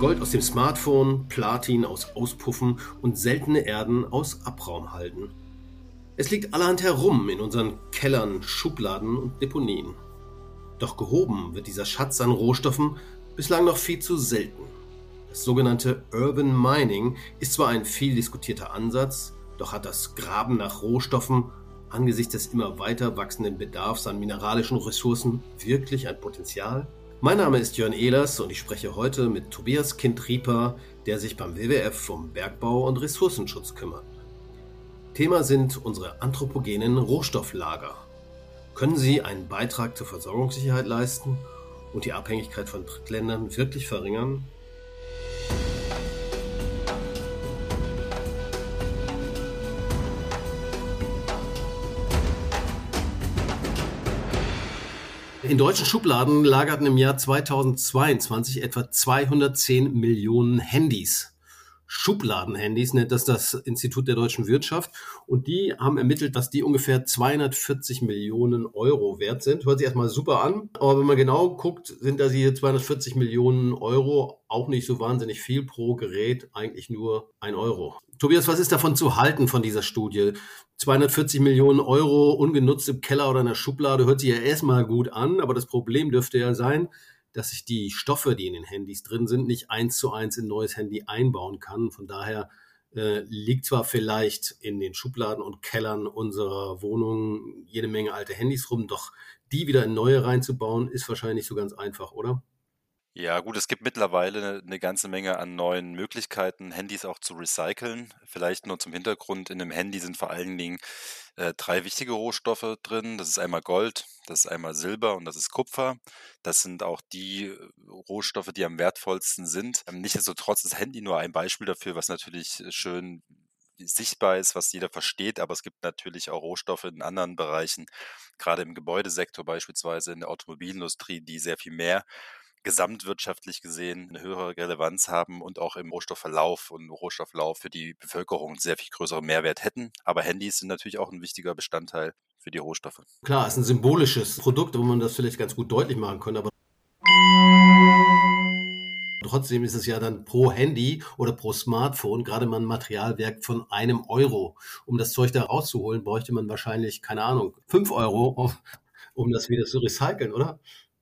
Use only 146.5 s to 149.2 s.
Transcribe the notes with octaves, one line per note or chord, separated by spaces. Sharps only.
F#3 B5 C7 F#7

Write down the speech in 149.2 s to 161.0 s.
trotzdem ist es ja dann pro Handy oder pro Smartphone gerade mal ein Materialwerk von einem Euro. Um das Zeug da rauszuholen, bräuchte man wahrscheinlich, keine Ahnung, fünf Euro, um das wieder zu recyceln, oder?